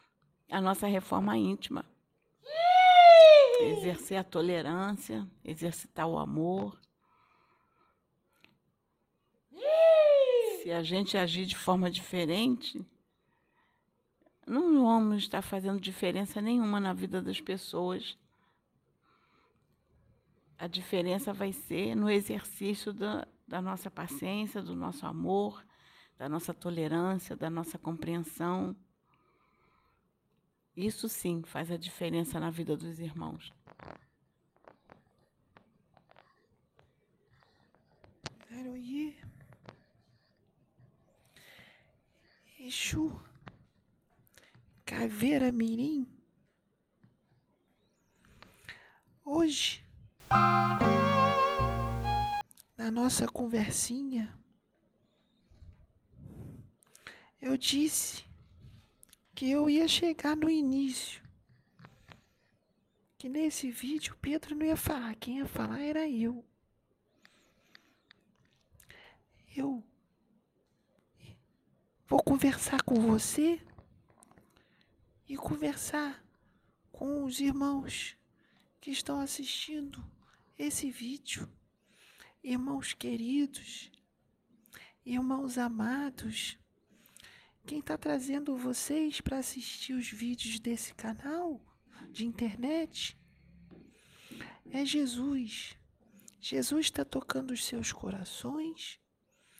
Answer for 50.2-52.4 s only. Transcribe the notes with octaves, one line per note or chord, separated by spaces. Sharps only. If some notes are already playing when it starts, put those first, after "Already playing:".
B2 G#3 F4 G5 D#6 E6
G#2 D#3 G#3 A#3 G4 C#5
B1 A#2
G#5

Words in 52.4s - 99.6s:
na nossa conversinha, eu disse que eu ia chegar no início. Que nesse vídeo Pedro não ia falar, quem ia falar era eu. eu vou conversar com você e conversar com os irmãos que estão assistindo esse vídeo. Irmãos queridos, irmãos amados, quem está trazendo vocês para assistir os vídeos desse canal de internet é Jesus. Jesus está tocando os seus corações